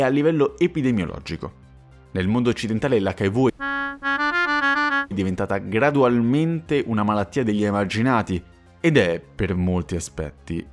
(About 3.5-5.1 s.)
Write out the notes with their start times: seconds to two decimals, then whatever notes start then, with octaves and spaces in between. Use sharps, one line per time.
3.60 C#4
4.04 C#4
4.18 D4
4.32 F4
4.47 D4
4.61 C#4
4.75 D4
4.90 C#4